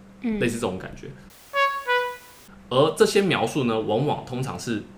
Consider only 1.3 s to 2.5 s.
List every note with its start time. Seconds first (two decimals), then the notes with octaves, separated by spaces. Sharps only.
1.55 C#5
1.88 B4